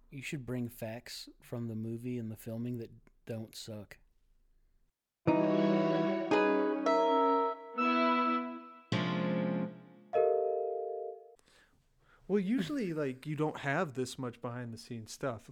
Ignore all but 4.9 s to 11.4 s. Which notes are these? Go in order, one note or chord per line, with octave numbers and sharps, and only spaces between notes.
E3 G3 D#4 E4 F#4 C#5
C#4 D#4 G#4 B4
A#4 E5
B3 E4 E6
C3 F3 G#3 A#3 C#4 D4
G4 A4 A#4 D#5 F5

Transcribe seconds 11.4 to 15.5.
well, usually, like you don't have this much behind the scenes stuff.